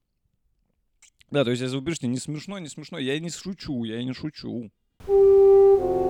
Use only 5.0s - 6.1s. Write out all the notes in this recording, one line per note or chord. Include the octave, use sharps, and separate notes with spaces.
G4
F2 C3 F3 F#4